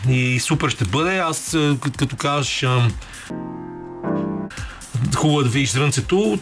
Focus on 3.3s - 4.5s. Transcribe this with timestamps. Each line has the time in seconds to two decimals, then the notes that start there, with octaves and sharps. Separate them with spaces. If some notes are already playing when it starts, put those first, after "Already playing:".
Already playing: C3 F3 A#3 D#4
4.04 G2 E3 A3 D4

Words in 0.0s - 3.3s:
И супер ще бъде. Аз като кажеш